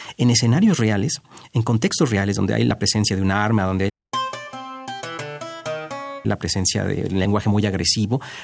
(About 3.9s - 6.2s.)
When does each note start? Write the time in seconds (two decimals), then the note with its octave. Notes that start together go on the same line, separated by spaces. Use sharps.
4.13 C5
4.33 D5
4.53 C4
4.88 G4
5.03 E3
5.19 D3
5.41 E4
5.66 D#3
5.91 C#4